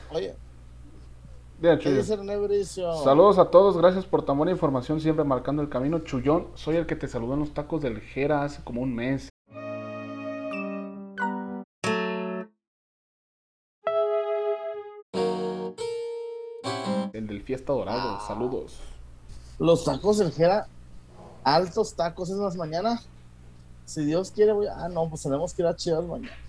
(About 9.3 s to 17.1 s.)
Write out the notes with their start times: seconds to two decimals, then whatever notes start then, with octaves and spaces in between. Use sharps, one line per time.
9.51 A2 C#4 D#5
10.51 G3 D6 E7
11.18 G3 B3 A#5 B5 F#6
11.84 F#3 A3
13.87 G#4 E5
15.14 F#2 D#3 F#3 A#3
15.78 A4 A#4
16.64 C4 C#4 E4 G4 E5 F#5
16.84 G#2 G3 C4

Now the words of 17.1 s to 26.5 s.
el del Fiesta Dorado. Ah. Saludos. Los tacos del Jera, altos tacos, es más mañana. Si Dios quiere, voy a... Ah, no, pues tenemos que ir a Chivas mañana.